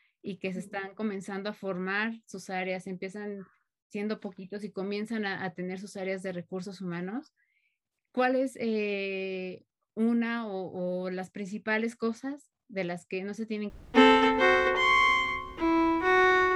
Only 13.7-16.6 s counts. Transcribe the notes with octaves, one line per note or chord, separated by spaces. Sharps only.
C4 A4
F#4 C5
C6 C#6
E4
F#4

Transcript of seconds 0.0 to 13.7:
Y que se están comenzando a formar sus áreas, empiezan siendo poquitos y comienzan a, tener sus áreas de recursos humanos. ¿Cuál es eh, una o, o las principales cosas de las que no se tienen